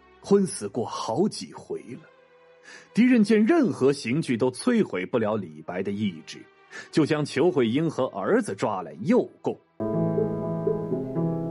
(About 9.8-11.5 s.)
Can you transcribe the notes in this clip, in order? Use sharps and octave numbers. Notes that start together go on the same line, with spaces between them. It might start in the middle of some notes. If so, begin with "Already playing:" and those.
Already playing: A2 G#3
E3
G#3
E3
G#3
C3
E3